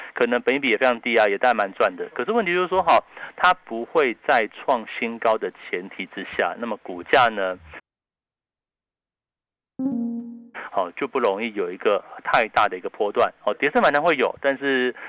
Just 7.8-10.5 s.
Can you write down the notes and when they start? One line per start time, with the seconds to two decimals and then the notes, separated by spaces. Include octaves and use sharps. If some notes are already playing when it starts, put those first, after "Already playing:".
9.79 C4
9.85 C#4
9.92 A#3